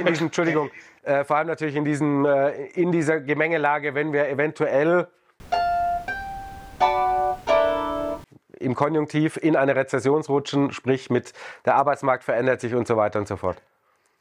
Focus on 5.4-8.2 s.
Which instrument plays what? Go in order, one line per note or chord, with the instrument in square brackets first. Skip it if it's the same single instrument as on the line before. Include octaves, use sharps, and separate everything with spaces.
[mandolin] F5 A5
G5
F#4 D5 A5 B5
D4 E4 A4 A#4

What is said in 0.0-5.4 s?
Diesem, Entschuldigung, äh, vor allem natürlich in, diesem, äh, in dieser Gemengelage, wenn wir eventuell